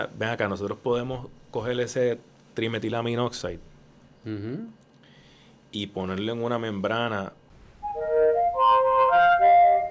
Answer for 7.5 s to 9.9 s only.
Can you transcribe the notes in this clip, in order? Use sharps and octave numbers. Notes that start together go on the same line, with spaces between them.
G#5
A#4 D#5
F5
C5 A#5 C6
F5 F6 G6
G4 D#5 F5